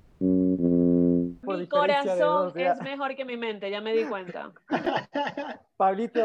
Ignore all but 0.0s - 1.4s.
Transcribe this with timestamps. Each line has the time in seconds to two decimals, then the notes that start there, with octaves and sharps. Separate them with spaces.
0.21 F#2
0.59 F2